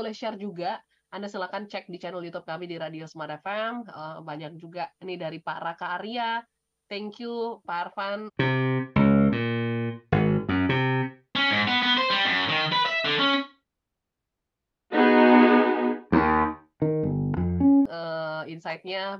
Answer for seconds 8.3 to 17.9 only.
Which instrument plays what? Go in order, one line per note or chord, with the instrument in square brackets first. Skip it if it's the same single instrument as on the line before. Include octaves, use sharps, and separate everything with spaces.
[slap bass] C3
C#2
A#2
G#1
F#2
C3
[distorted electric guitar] C#4
G#2
B3
B3
C5
G3
F#2
D#3
B4
E5
D3
C#4
[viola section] B3 D#4 F#4 G#4
[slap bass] D#2
[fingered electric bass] D#3
G1
F2
C#4